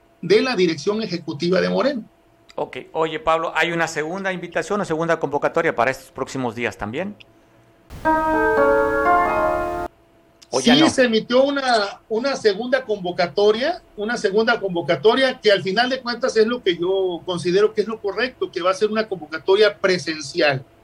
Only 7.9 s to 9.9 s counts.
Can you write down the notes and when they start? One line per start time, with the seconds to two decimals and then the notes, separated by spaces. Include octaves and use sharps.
8.05 D#4
8.33 A4
8.57 C#4
9.05 F4
9.25 D#5 B5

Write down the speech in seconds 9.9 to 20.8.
sí, se emitió una, una segunda convocatoria, una segunda convocatoria que al final de cuentas es lo que yo considero que es lo correcto, que va a ser una convocatoria presencial.